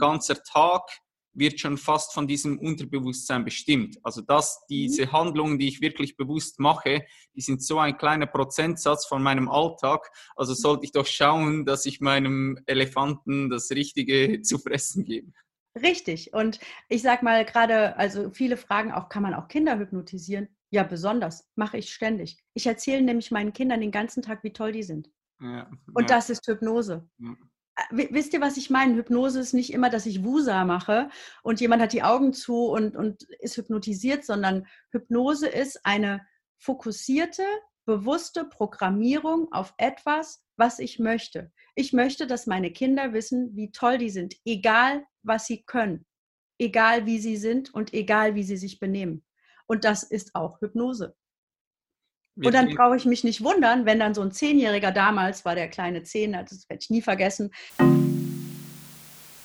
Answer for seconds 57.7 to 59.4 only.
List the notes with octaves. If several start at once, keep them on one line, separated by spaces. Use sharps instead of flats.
D3 F3 A3 C4 F4